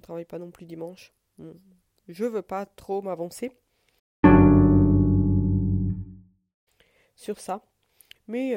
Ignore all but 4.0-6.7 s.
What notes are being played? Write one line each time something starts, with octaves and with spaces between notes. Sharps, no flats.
G1 F#2 F#3 D4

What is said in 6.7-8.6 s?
sur ça. Mais